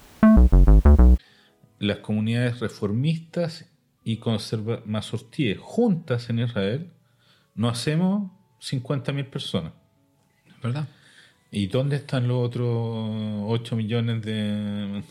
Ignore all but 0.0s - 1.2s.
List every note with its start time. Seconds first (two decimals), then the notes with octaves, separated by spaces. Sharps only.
0.23 A3
0.37 B1
0.52 F#1
0.67 G#1
0.85 D2
0.99 B1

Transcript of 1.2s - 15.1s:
las comunidades reformistas y masortíes juntas en Israel no hacemos 50.000 personas. ¿Verdad? ¿Y dónde están los otros 8 millones de...